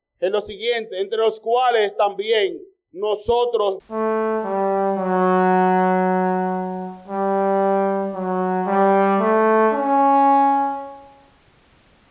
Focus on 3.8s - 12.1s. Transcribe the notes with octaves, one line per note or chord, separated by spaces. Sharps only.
A3
G3
F#3
G3
F#3
G3
A3
C#4